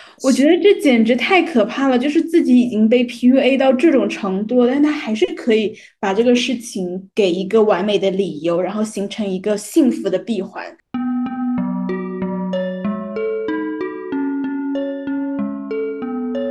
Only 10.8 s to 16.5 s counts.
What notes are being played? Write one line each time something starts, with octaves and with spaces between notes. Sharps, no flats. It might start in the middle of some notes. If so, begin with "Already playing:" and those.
B3
B3
F#3
F#4
F#3
C#5
G#3
A4
D#4
F#4
C#4
C#4
C#5
C#4
G#3
A4
B3
C#5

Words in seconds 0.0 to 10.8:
我觉得这简直太可怕了，就是自己已经被 PUA 到这种程度，但他还是可以把这个事情给一个完美的理由，然后形成一个幸福的闭环。